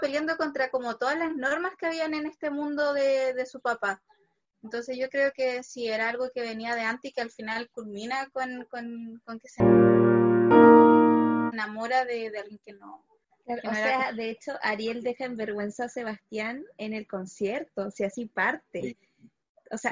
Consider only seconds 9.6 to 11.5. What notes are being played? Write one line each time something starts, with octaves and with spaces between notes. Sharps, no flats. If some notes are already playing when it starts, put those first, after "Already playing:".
Already playing: A#2 G3 A#3 C#4
A#3 D#4 A#4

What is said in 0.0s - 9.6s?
peleando contra como todas las normas que habían en este mundo de, de su papá. Entonces yo creo que sí, era algo que venía de antes y que al final culmina con, con, con que se